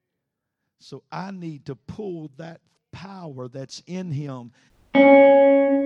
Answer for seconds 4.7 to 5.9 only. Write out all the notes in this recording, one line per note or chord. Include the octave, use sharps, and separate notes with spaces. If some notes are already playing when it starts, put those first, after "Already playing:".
C#4